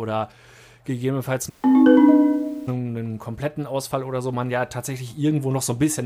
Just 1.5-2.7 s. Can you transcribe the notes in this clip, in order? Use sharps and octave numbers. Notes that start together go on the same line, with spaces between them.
C4
D#4
B4
D4
D#5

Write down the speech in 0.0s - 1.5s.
oder gegebenenfalls